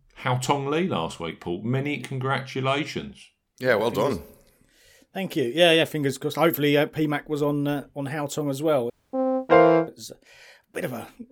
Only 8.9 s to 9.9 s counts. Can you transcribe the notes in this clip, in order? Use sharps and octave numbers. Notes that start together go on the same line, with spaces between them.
C4
E3 A#4 C5 F5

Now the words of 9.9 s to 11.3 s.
It's a bit of a